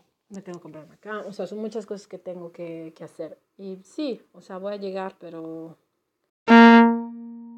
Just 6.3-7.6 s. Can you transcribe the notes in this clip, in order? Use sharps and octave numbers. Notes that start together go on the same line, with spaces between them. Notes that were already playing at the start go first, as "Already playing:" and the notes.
A#3